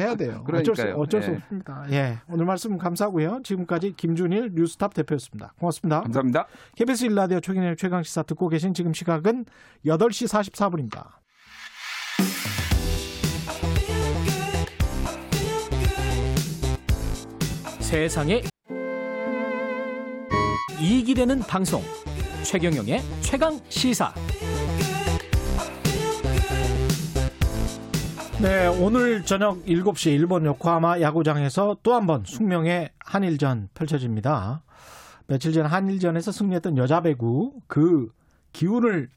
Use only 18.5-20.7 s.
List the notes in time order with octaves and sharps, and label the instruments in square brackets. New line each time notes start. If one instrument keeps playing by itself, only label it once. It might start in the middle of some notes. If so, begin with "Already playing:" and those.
[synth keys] F#3 C4 A4 [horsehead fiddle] A3 C5
[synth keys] A#3 C4
[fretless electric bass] D2 G#2 G#3 [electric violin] B5 C#6 [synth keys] A#6 C#7 D7